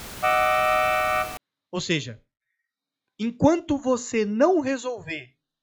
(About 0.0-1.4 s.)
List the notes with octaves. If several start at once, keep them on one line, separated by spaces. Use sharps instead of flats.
D#5 F#5 D6 E6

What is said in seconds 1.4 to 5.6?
Ou seja, enquanto você não resolver